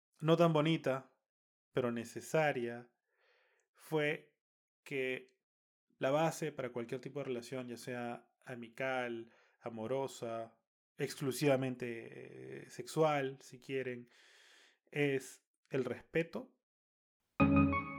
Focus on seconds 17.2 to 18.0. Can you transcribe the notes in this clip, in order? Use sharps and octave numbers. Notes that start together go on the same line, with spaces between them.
F2 D#3 G#3 C#4 D#6
D#6
C#6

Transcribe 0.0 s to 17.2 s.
no tan bonita, pero necesaria, fue que la base para cualquier tipo de relación, ya sea amical, amorosa, exclusivamente eh, sexual, si quieren, es el respeto,